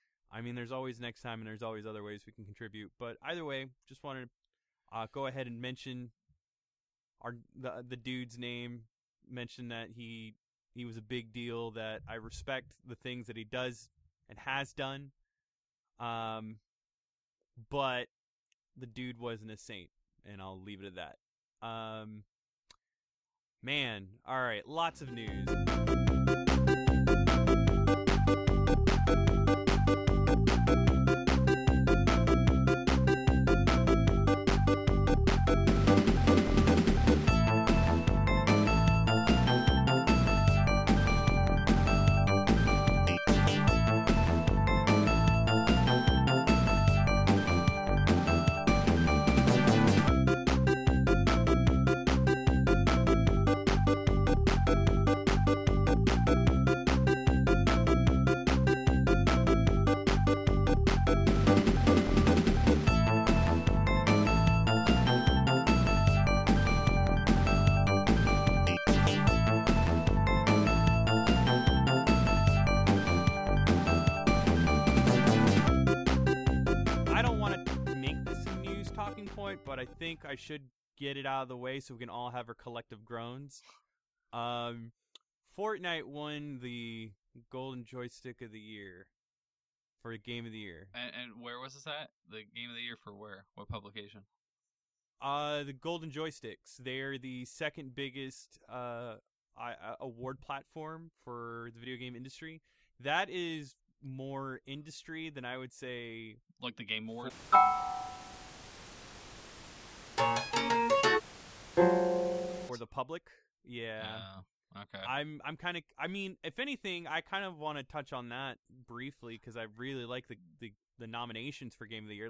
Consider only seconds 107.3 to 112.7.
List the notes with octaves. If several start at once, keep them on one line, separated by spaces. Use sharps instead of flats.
F#5 G5 A#5 B5 D6 E6
A#2 C#5
G#5
A#3 C#4
A#3
C#5
A3 E4 F#4
F3 F#3 G#3 C5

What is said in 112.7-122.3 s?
for the public. Yeah. Oh, okay. I'm I'm kind of I mean, if anything, I kind of want to touch on that briefly because I really like the, the the nominations for Game of the Year.